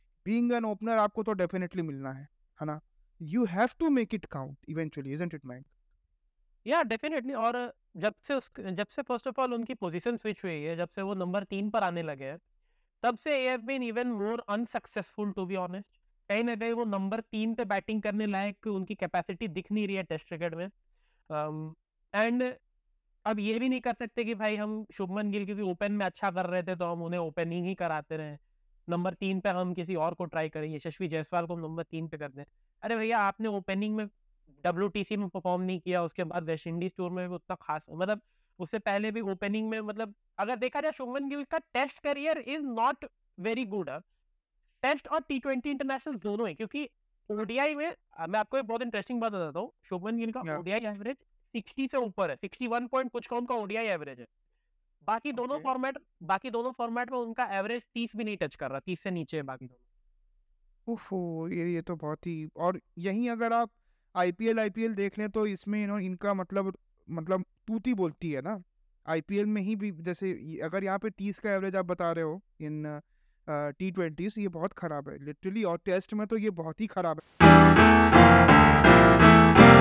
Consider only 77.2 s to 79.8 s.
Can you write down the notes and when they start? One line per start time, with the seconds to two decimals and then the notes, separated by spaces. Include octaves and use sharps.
77.41 E2 E3 G3 D4
77.76 E2 E3 A3
78.12 F1 F2 E3 A#3 F4
78.48 E1 D2 D3
78.84 C2 A#2 F3 A#3 E4
79.20 E2 E3 A3 E4
79.55 F1 C3 G3 A#3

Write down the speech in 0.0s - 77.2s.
being an opener आपको तो डेफिनेटली मिलना है है ना? You have to make it count eventually isn't it mind yeah definitely और जब से उस जब से फ़र्स्ट ऑफ़ ऑल उनकी पोजीशन स्विच हुई है, जब से वो नंबर तीन पर आने लगे हैं तब से a been even more unsuccessful to be honest कहीं ना कहीं वो नंबर तीन पे बैटिंग करने लायक उनकी कैपेसिटी दिख नहीं रही है टेस्ट क्रिकेट में। एंड um, अब ये भी नहीं कर सकते कि भाई हम शुभमन गिल क्योंकि ओपन में अच्छा कर रहे थे तो हम उन्हें ओपनिंग ही कराते रहे। नंबर तीन पे हम किसी और को ट्राई करें यशस्वी जायसवाल को हम नंबर तीन पे कर दें। अरे भैया आपने ओपनिंग में डब्ल्यूटीसी में परफॉर्म नहीं किया उसके बाद वेस्ट इंडीज टूर में भी उतना खास मतलब उससे पहले भी ओपनिंग में मतलब अगर देखा जाए शुभमन गिल का test career is not very good test और टी ट्वेंटी इंटरनेशनल दोनों है क्योंकि ओडीआई में मैं आपको एक बहुत इंटरेस्टिंग बात बताता हूँ। शुभमन गिल का ओडीआई एवरेज सिक्सटी से ऊपर है सिक्सटी वन पॉइंट कुछ का उनका ओडीआई एवरेज है। बाकी okay. दोनों फॉर्मेट बाकी दोनों फॉर्मेट में उनका एवरेज तीस भी नहीं टच कर रहा तीस से नीचे है बाकी दोनों। ये ये तो बहुत ही और यहीं अगर आप आईपीएल आईपीएल देख लें तो इसमें यू इनका मतलब मतलब तूती बोलती है ना? आईपीएल में ही भी, जैसे अगर यहाँ पे तीस का एवरेज आप बता रहे हो, इन टी ट्वेंटीज ये बहुत खराब है। लिटरली और टेस्ट में तो ये बहुत ही खराब